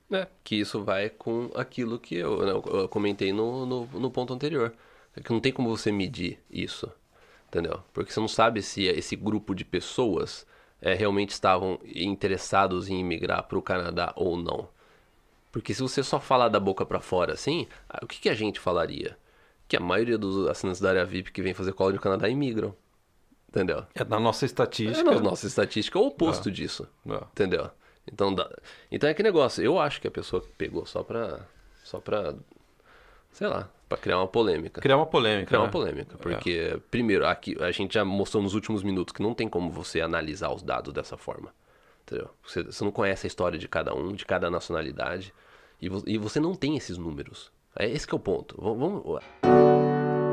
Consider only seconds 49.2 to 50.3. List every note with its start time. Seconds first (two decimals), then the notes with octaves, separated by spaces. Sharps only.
49.43 D3 F#3 B3 D4 F#4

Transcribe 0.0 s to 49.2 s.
É, que isso vai com aquilo que eu, né, eu comentei no, no, no ponto anterior. É que não tem como você medir isso, entendeu? Porque você não sabe se esse grupo de pessoas é, realmente estavam interessados em imigrar para o Canadá ou não. Porque se você só falar da boca para fora assim, o que, que a gente falaria? Que a maioria dos assinantes da área VIP que vem fazer college no Canadá imigram. Entendeu? É na nossa É estatística. na nossa estatística é o oposto disso. É. Entendeu? Então, dá... então é que negócio. Eu acho que a pessoa pegou só pra. Só pra. Sei lá. Pra criar uma polêmica. Criar uma polêmica. Criar né? uma polêmica. Porque, primeiro, aqui a gente já mostrou nos últimos minutos que não tem como você analisar os dados dessa forma. Entendeu? Você, você não conhece a história de cada um, de cada nacionalidade. E, vo- e você não tem esses números. É esse que é o ponto. Vamos,